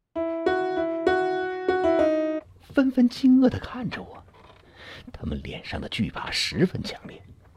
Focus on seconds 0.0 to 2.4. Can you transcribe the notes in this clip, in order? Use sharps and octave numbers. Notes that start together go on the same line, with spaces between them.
E4
F#4
E4
F#4
F#4
E4
D#4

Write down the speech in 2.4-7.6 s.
纷纷惊愕的看着我，他们脸上的惧怕十分强烈，